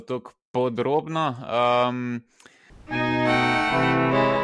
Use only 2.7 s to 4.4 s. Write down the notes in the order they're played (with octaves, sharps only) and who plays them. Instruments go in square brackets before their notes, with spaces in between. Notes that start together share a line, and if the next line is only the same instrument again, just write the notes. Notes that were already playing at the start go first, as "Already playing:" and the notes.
[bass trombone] B2 [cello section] D#4 [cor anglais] G#5
[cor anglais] A3 [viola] F#5 G5
[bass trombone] C3 [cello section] E3
[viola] G#3 E4 [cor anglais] C#5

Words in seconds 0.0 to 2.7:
tako podrobno. Um,